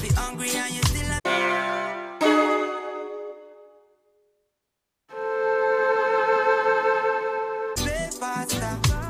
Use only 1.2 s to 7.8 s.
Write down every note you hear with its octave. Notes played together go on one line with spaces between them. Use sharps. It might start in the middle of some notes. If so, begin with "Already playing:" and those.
C3 G3 F4
D4 F#4 G#4
A4 C5